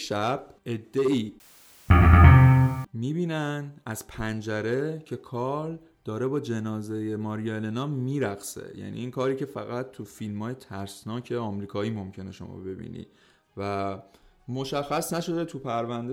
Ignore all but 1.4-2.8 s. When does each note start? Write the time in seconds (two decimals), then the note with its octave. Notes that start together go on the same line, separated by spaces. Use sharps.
1.90 F2
2.01 E2
2.13 F2
2.24 C3